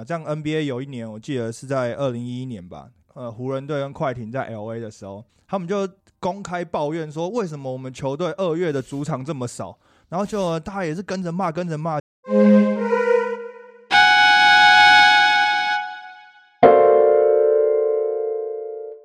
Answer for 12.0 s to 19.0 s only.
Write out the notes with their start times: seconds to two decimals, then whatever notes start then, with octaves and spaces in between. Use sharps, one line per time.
12.23 G#3 C5
12.74 A#4 B4
13.90 F#5 G#5
16.63 F#4 A4 A#4 C5 D5 F5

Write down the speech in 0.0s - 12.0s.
这样 NBA 有一年我记得是在二零一一年吧，呃湖人队跟快艇在 LA 的时候，他们就。公开抱怨说：“为什么我们球队二月的主场这么少？”然后就大家也是跟着骂，跟着骂。